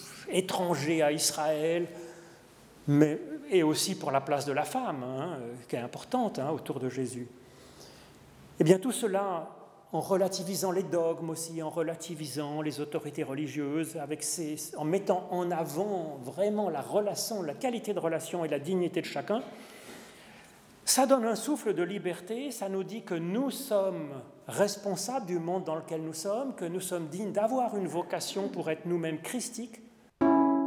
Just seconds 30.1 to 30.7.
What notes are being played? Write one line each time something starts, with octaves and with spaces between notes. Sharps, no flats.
C#4 E4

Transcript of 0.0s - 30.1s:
étranger à Israël, mais, et aussi pour la place de la femme, hein, qui est importante hein, autour de Jésus. Eh bien, tout cela en relativisant les dogmes aussi, en relativisant les autorités religieuses, en mettant en avant vraiment la relation, la qualité de relation et la dignité de chacun, ça donne un souffle de liberté, ça nous dit que nous sommes responsables du monde dans lequel nous sommes, que nous sommes dignes d'avoir une vocation pour être nous-mêmes christiques,